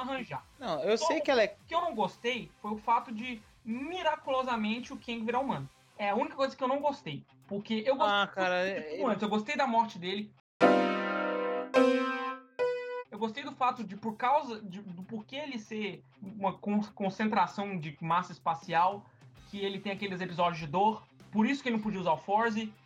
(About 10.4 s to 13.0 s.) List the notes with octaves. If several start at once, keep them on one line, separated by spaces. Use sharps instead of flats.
G3 B3 C4 D#4 F4
B3 C4 C5
B4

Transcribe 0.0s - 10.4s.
Arranjar. Não, eu sei que ela é. O que eu não gostei foi o fato de miraculosamente o Kang virar humano. É a única coisa que eu não gostei. Porque eu gostei Ah, cara, do- é- antes, eu gostei da morte dele.